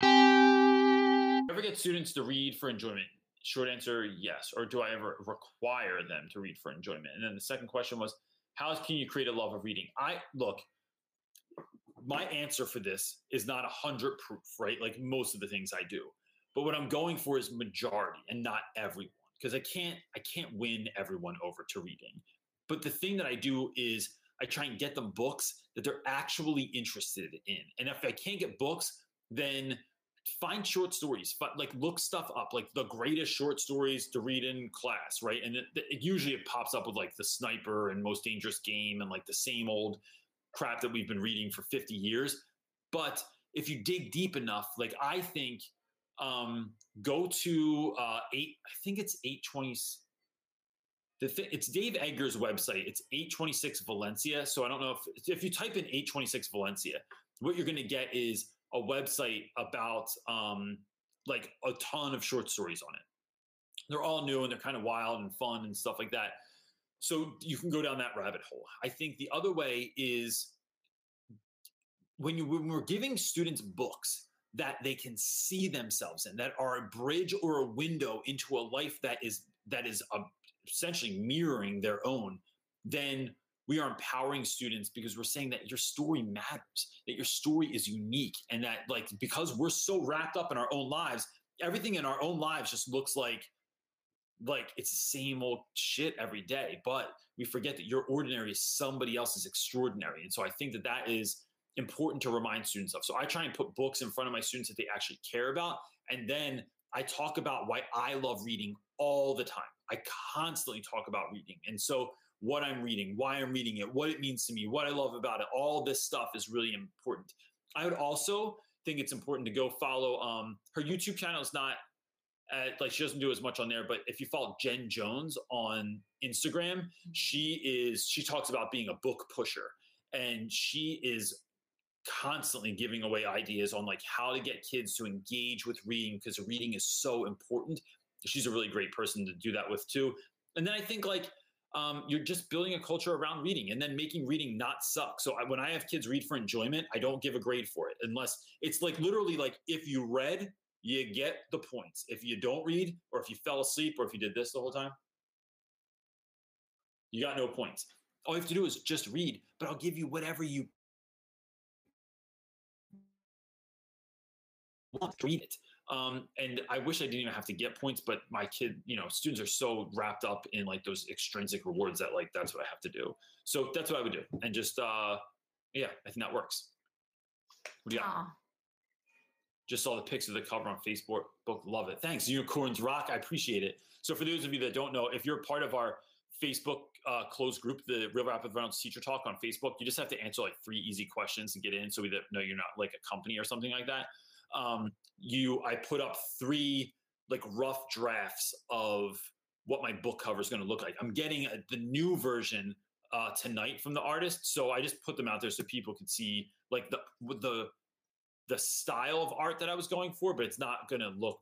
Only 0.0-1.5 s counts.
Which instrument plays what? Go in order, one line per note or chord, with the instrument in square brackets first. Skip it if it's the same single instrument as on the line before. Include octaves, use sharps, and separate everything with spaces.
[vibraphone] C4 G#5 [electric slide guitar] G4